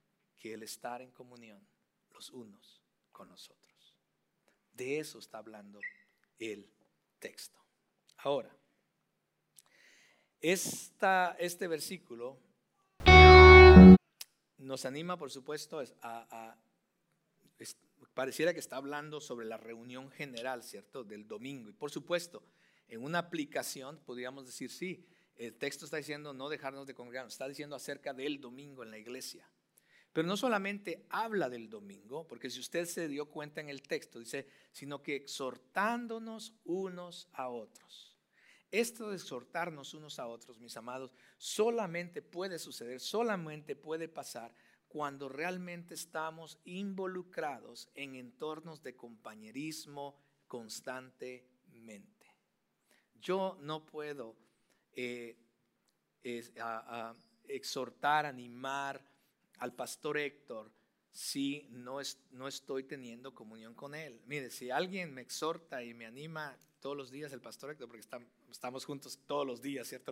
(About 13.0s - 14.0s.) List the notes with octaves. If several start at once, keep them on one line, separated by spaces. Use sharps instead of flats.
D#2 F#4
F#2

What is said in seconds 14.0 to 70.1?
nos anima, por supuesto, a, pareciera que está hablando sobre la reunión general, ¿cierto?, del domingo. Y por supuesto, en una aplicación podríamos decir, sí, el texto está diciendo no dejarnos de congregar, está diciendo acerca del domingo en la iglesia. Pero no solamente habla del domingo, porque si usted se dio cuenta en el texto, dice, sino que exhortándonos unos a otros. Esto de exhortarnos unos a otros, mis amados, solamente puede suceder, solamente puede pasar cuando realmente estamos involucrados en entornos de compañerismo constantemente. Yo no puedo eh, a, exhortar, animar al pastor Héctor si no, es, no estoy teniendo comunión con él. Mire, si alguien me exhorta y me anima todos los días, el pastor Héctor, porque estamos juntos todos los días, ¿cierto?